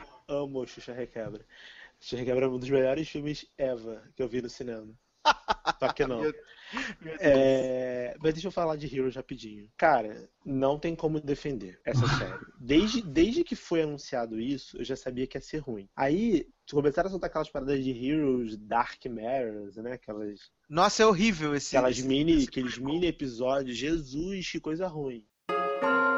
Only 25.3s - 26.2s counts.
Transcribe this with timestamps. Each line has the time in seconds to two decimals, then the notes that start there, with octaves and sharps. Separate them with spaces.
25.49 G#4 C#5 F5
25.82 C4 A#4 C#5 A5 C6 F6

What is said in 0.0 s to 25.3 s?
amo Xuxa Requebra. Xuxa Requebra é um dos melhores filmes ever que eu vi no cinema. Só que não. É, mas deixa eu falar de Heroes rapidinho. Cara, não tem como defender essa série. Desde, desde que foi anunciado isso, eu já sabia que ia ser ruim. Aí, começaram a soltar aquelas paradas de Heroes, Dark Matters, né? Aquelas Nossa, é horrível esse. Aquelas esse- mini, esse- aqueles mini episódios, Jesus, que coisa ruim.